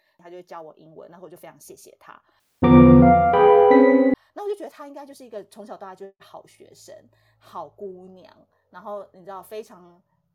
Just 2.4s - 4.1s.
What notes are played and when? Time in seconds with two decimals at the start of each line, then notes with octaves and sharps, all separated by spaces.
2.62 E2 D3 F3 B3 A#5 D6
3.02 F5
3.33 G#4 B4 G5 B5
3.71 C4 C#4 B6